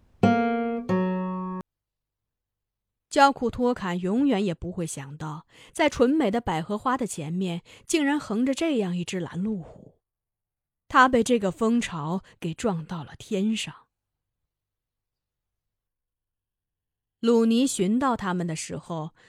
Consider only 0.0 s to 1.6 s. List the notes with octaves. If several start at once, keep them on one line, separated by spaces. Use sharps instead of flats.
A#3
F#3